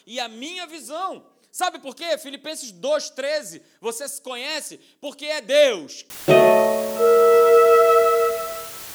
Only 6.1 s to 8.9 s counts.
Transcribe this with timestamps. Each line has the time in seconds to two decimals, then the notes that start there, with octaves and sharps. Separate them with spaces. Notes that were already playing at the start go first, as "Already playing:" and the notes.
6.28 F#3 A3 D#5
6.98 A#4 E5